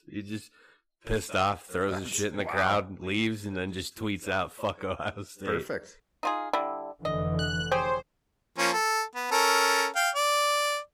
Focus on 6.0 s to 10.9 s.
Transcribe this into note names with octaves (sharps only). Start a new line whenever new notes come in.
D#4 F4 G#4
D3 G3 E4
F1 D3 E3 D#5
F#6
G4 G#4 C5 C#5
F3 A#3 C#4
A4
B3
C#4 A4 A#4
F5 G5
D5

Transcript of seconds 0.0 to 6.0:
He just pissed off, throws his shit in the Wow. crowd, leaves, and then just tweets out "fuck Ohio State." Perfect.